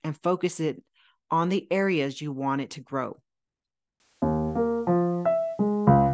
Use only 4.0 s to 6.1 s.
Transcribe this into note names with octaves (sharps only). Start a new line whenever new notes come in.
D#2
A#3
F3
E5
G#3
C#2